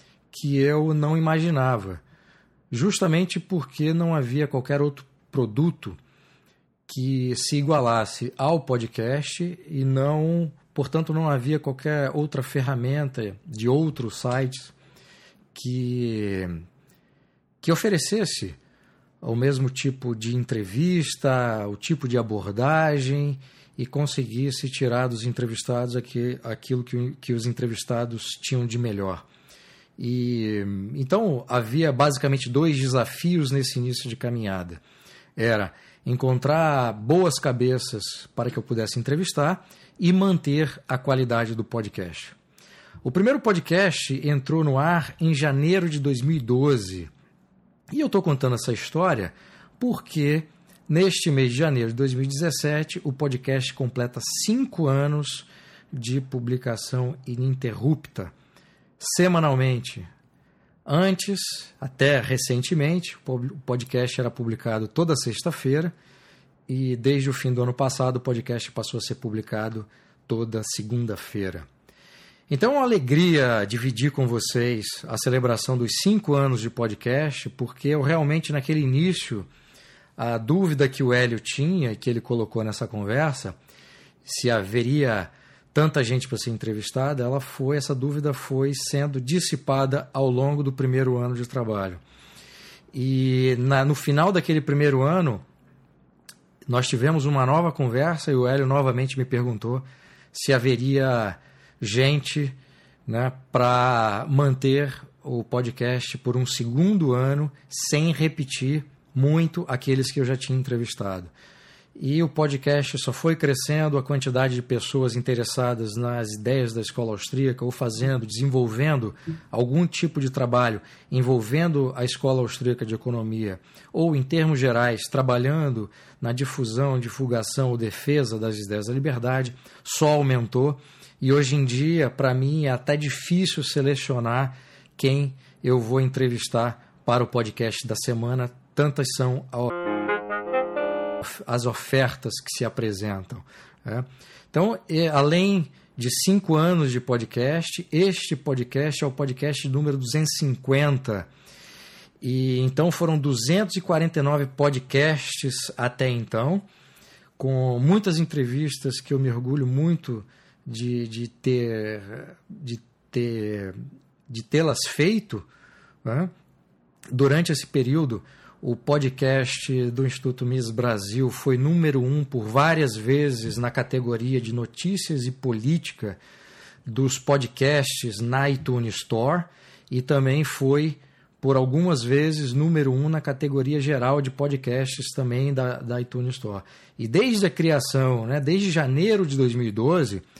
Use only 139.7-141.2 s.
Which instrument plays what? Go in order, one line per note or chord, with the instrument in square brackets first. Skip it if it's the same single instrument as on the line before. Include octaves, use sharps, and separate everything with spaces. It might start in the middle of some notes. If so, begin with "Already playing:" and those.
Already playing: [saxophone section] F3
G#2
G#3
G#2
G#3
F3
C4
G#2 D4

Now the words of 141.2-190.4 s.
as ofertas que se apresentam. Né? Então, além de cinco anos de podcast, este podcast é o podcast número 250. E então foram 249 podcasts até então, com muitas entrevistas que eu me orgulho muito de, de ter de ter de tê-las feito né? durante esse período o podcast do Instituto Miss Brasil foi número um por várias vezes na categoria de notícias e política dos podcasts na iTunes Store e também foi por algumas vezes número um na categoria geral de podcasts também da, da iTunes Store. E desde a criação, né, desde janeiro de 2012,